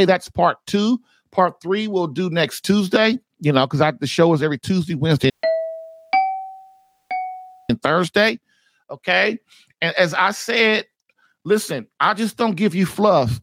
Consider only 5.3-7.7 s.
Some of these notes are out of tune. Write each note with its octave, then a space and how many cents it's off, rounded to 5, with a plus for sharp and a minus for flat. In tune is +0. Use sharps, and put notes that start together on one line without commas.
E5 -25
G5 -40
F#5 +10